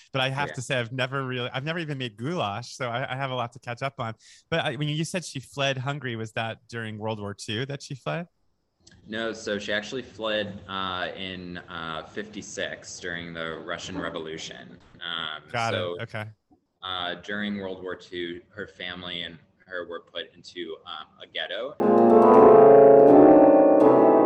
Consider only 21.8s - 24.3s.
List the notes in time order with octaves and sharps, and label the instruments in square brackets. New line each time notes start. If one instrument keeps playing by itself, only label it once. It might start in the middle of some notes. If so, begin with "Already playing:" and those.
Already playing: [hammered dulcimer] A#2 F3 G#3 C4
A#3
A3
B3
C#3 F#3 A3 C4
D#4
C3 D#3 F#3 A3 D4
C3 E3 A3 D#4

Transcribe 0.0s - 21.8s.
but i have yeah. to say i've never really i've never even made goulash so i, I have a lot to catch up on but I, when you said she fled hungary was that during world war ii that she fled no, so she actually fled uh, in uh, 56 during the Russian Revolution. Um, Got so, it. Okay. Uh, during World War II, her family and her were put into um, a ghetto